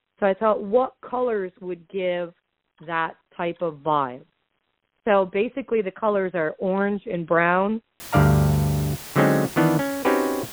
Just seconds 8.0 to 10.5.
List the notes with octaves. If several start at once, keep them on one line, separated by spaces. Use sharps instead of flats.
D2 G2 D3 D5 F5 A#5
D3 F#3 G#3 C4 C#4 D#4
D#3 E3 B3 D4
C#4
C4 C#4 D#4 F#4 G4 B4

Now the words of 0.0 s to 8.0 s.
So I thought, what colors would give that type of vibe? So basically, the colors are orange and brown